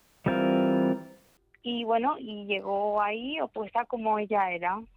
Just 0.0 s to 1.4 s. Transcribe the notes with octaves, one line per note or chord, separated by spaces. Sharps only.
E3 G3 C4 F4 A#4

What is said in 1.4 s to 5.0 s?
Y bueno, y llegó ahí opuesta como ella era,